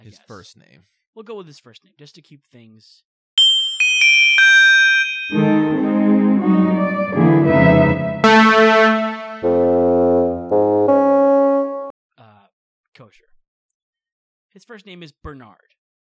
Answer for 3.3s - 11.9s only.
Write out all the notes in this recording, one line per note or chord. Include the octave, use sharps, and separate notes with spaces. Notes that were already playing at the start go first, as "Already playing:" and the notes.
G7
D#7
D7
G6
D#3 G#3 D#4 A4
G#3 C4 D#4
F#3 G3 D#4 F#4
D5
D3 E3 F#3 A#3 E4 G#4
F2 C#3 G#3 D#4 B4 E5
A3
F2
G#2
C#4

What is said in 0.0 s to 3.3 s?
His guess. first name. We'll go with his first name just to keep things